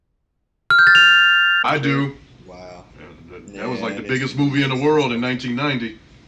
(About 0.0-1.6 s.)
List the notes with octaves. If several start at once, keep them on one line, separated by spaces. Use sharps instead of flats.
F6
G6
A6
F7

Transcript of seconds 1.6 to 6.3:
I do. Wow. That, that was like the biggest movie in the world in 1990.